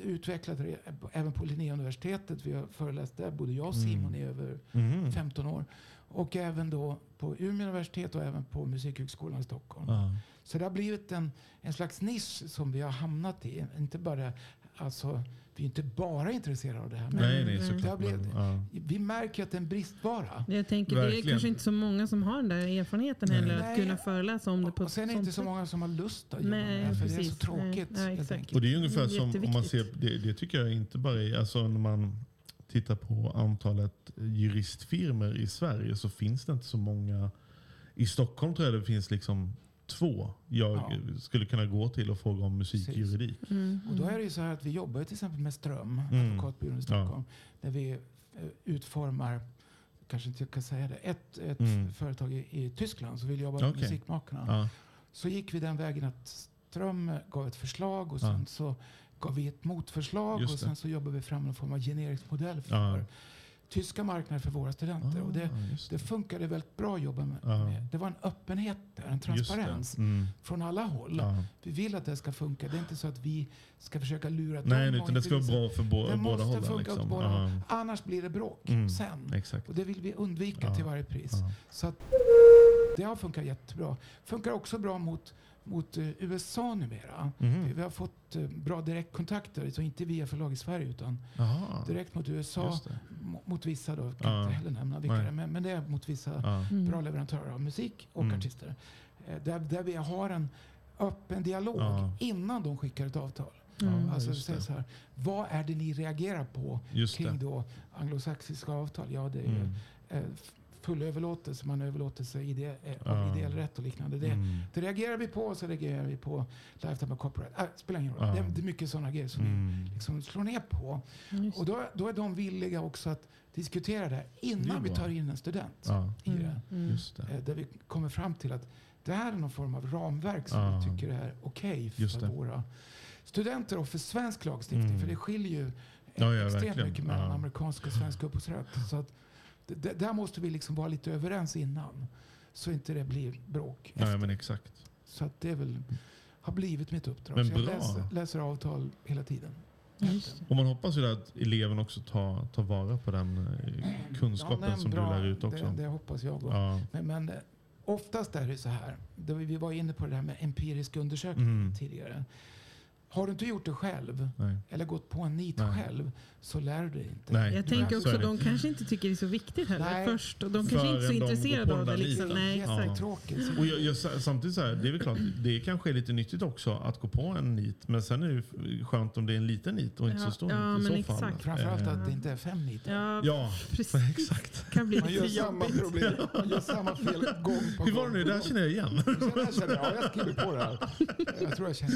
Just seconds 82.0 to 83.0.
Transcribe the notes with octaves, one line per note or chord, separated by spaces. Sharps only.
C5
B4
A#4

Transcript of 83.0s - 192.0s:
det har funkat jättebra. Funkar också bra mot, mot eh, USA numera. Mhm. Vi, har fått eh, bra direktkontakter, så inte via förlag i Sverige utan Jaha. direkt mot USA. Mot vissa då, kan Ja. inte heller nämna vilka Nej. det är, men, men det är mot vissa Ja. Mm. bra leverantörer av musik och Mm. artister. Eh, Där, där vi har en öppen dialog Ja. innan de skickar ett avtal. Mm. Alltså det. så här, vad är det ni reagerar på Just kring det. då anglosaxiska avtal? Ja, det är ju Mm. eh, f- full överlåtelse, man överlåter sig ide, eh, Ja. av ideell rätt och liknande. Det, Mm. det reagerar vi på och så reagerar vi på lifetime of copyright. Äh, spelar ingen roll. Ja. Det, är, det är mycket sådana grejer som vi Mm. liksom slår ner på. Just Och då, då är de villiga också att diskutera det här Det innan vi tar in en student Ja, i det. Mm. just det. Eh, Där vi kommer fram till att det här är någon form av ramverk som vi tycker är okej Just för det. våra studenter och för svensk lagstiftning. Mm. För det skiljer ju Ja, ja, extremt verkligen. mycket mellan Ja. amerikanska och svenska upphovsrätt. Så att det, där måste vi liksom vara lite överens innan. Så inte det blir bråk. Ja, efter. men exakt. Så att det är väl, har blivit mitt uppdrag. Men så jag bra. läser, läser avtal hela tiden. Och man hoppas ju att eleven också tar, tar vara på den eh, kunskapen Ja, nej, som bra. du lär ut också. Det, det hoppas jag. Ja. Men, men eh, oftast är det så här. Vi var inne på det här med empirisk undersökning Mm. tidigare. Har du inte gjort det själv Nej. eller gått på en nit Nej. själv så lär du dig inte. Nej. Jag tänker också att de kanske inte tycker det är så viktigt heller Nej. först. Och de kanske inte är så Förrän intresserade av den det. Liksom. Nej, Ja. exakt. Jättetråkigt. Så- Och jag, jag, samtidigt så här, det är väl klart, det kanske är lite nyttigt också att gå på en nit. Men sen är det skönt om det är en liten nit och inte Ja, så stor ja, nit i men så fall. exakt. Framförallt Eh, att det inte är fem nitar. Ja, Ja, precis. exakt. kan bli Man gör samma problem. Man gör samma fel gång på Hur var det nu? Det här känner jag igen. Där känner jag. Ja, jag skriver på det här. Jag tror jag känner